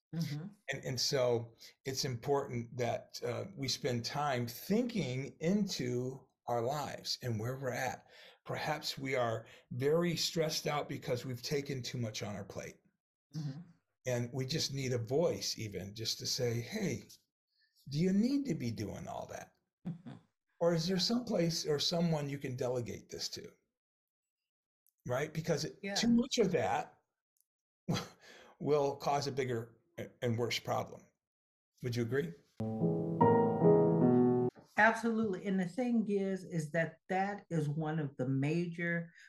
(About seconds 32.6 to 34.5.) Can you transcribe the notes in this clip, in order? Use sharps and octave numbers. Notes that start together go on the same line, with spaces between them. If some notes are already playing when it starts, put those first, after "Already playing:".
Already playing: A2
E3 G#3
A2 A#4 A#5
E3 G#3
B2